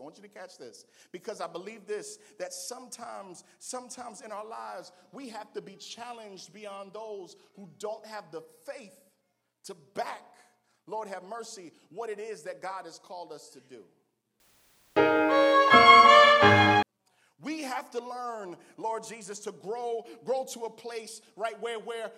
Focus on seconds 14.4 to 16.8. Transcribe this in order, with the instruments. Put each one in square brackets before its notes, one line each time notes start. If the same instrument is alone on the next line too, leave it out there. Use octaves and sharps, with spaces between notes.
[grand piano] D#4 G#4 A#4
[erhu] C#5
[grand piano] A#3 E6 G#6 [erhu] C#6
[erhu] D5
[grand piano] G#2 [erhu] G#5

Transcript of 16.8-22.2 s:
We have to learn, Lord Jesus, to grow, grow to a place, right, where, where,